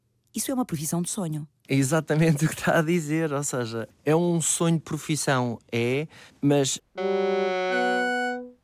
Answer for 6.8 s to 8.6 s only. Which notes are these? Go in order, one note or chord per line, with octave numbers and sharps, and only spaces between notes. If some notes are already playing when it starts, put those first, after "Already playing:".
F#3 G3
B3 F#5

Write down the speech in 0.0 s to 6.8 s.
Isso é uma profissão de sonho. É exatamente o que está a dizer, ou seja, é um sonho de profissão, é, mas